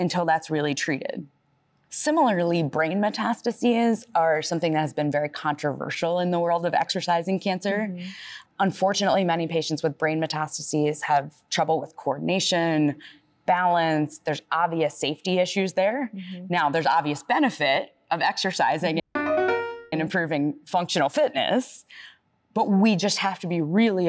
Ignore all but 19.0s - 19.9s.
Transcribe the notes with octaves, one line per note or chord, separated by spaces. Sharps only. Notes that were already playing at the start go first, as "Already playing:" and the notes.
D4
D#5
F#4
A#4